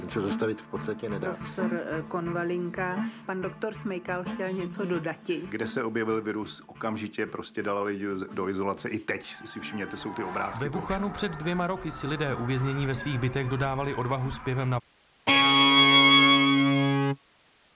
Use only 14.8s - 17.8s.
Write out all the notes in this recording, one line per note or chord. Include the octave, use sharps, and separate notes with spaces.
C#3 C#6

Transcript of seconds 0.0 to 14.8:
Ten se zastavit v podstatě nedá. Profesor eh, Konvalinka, pan doktor Smejkal chtěl něco dodat. Kde se objevil virus, okamžitě prostě dala lidi do izolace. I teď si všimněte, jsou ty obrázky. Ve Wuhanu před dvěma roky si lidé uvěznění ve svých bytech dodávali odvahu zpěvem na